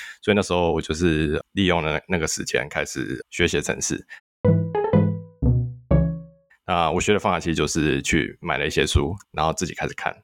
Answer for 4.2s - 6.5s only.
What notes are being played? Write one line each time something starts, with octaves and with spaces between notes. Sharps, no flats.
G#2 E3 B4
G#4
A4
G#2 E3 B4
C#2 B2
C#2 C#3 E3 C#5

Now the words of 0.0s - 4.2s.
所以那时候我就是利用了那个时间开始学写程式。